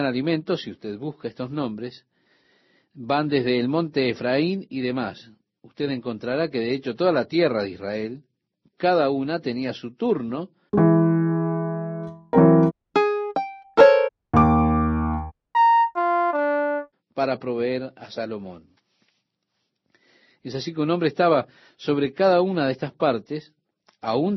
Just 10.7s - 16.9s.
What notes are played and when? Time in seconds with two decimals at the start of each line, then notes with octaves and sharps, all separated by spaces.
10.73 E3 G#3
12.33 E3 F#3 C4 A#4
12.96 G#4
13.36 G5
13.77 A4 A#4 C5 C#5
14.33 D#2 D6
15.55 A#5
15.96 F4
16.33 D4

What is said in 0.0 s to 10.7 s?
alimentos, si usted busca estos nombres, van desde el monte Efraín y demás. Usted encontrará que de hecho toda la tierra de Israel, cada una tenía su turno